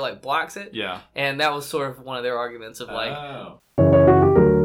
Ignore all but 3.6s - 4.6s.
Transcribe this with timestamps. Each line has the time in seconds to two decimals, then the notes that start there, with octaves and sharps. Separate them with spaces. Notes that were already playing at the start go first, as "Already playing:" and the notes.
3.78 F#2 C#3 E3 C#5
3.93 C#5
4.07 F#4
4.22 G4
4.35 D2 D3 F#3 A#4